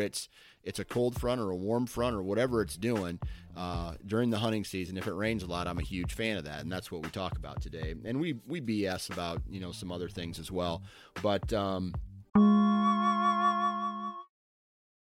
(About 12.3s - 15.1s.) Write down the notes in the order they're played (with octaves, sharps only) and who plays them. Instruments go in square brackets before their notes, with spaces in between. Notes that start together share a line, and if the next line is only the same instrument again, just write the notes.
[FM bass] G#3 [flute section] F4 C#6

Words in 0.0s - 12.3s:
it's it's a cold front or a warm front or whatever it's doing uh, during the hunting season. If it rains a lot, I'm a huge fan of that, and that's what we talk about today. And we we BS about you know some other things as well, but. Um,